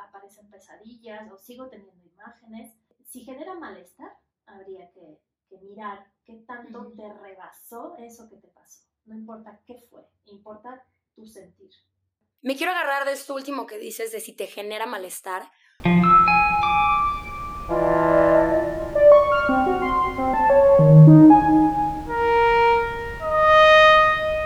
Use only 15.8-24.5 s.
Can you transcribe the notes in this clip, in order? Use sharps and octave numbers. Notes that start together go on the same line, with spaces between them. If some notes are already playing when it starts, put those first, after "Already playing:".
F3
E6
G#5
D6
E3 F4 D5 D#5 A5
D5
C#6
F6
C4
F#4
C6
C4
A5
C#5
D#3
D#4
G#5
A#4
D#5